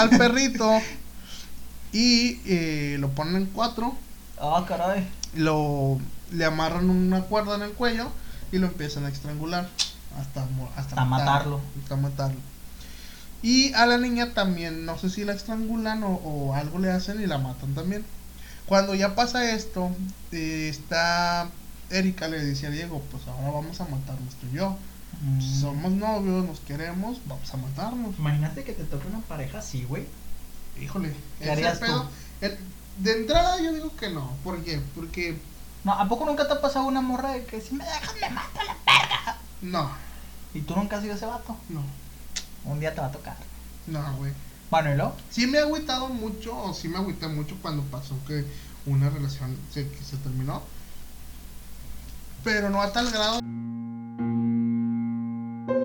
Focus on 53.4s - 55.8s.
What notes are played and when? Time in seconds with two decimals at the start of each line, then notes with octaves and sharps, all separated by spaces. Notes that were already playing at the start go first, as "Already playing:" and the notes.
Already playing: A#2
54.19 A#2
55.67 B2 C5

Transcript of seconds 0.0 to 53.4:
al perrito. Y eh, lo ponen en cuatro. Oh, caray. Lo, le amarran una cuerda en el cuello. Y lo empiezan a estrangular. Hasta, hasta, Hasta matarlo. Hasta matarlo. Y a la niña también, no sé si la estrangulan o, o algo le hacen y la matan también. Cuando ya pasa esto, eh, está Erika le dice a Diego, pues ahora vamos a matarnos tú y yo. Mm. Somos novios, nos queremos, vamos a matarnos. Imagínate que te toque una pareja así, güey. Híjole, ¿Qué ese harías pedo- tú? el- de entrada yo digo que no. ¿Por qué? Porque No, ¿a poco nunca te ha pasado una morra de que si me dejas me mato a la verga? no, Y tú nunca has sido ese vato. no, Un día te va a tocar. no, güey. Bueno, ¿y luego? Sí me ha agüitado mucho, o sí me agüité mucho cuando pasó que una relación se, que se terminó. Pero no a tal grado